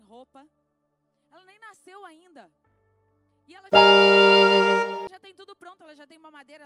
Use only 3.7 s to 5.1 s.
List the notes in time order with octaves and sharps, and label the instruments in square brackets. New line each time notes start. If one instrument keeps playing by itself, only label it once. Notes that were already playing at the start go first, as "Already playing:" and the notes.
[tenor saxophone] G3 [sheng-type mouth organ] A#4 [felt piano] D#5 G#5 A#5 [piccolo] F5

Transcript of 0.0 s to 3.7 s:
roupa, ela nem nasceu ainda. E ela